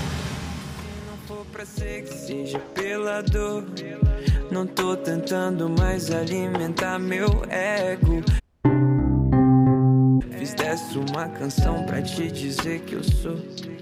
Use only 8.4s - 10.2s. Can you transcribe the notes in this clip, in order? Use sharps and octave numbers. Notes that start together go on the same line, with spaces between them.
C3 D4
C2
C3 C4
C3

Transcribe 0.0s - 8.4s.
For pra ser que seja pela dor. Não tô tentando mais alimentar meu ego.